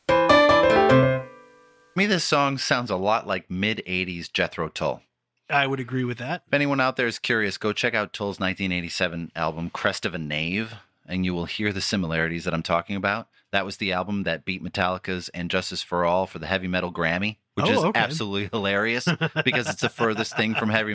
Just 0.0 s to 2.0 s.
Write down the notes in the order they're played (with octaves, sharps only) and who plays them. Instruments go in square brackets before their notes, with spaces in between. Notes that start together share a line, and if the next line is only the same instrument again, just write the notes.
[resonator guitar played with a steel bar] E3 [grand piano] C5
[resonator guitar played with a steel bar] D4 [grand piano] D5
[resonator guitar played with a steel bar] E3 [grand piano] D5
[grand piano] C5
[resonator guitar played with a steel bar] A3
[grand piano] G4
[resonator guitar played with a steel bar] C3 [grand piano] C5
[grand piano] C5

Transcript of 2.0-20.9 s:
me, this song sounds a lot like mid 80s Jethro Tull. I would agree with that. If anyone out there is curious, go check out Tull's 1987 album, Crest of a Knave, and you will hear the similarities that I'm talking about. That was the album that beat Metallica's And Justice for All for the Heavy Metal Grammy, which Oh, is okay. absolutely hilarious because it's the furthest thing from heavy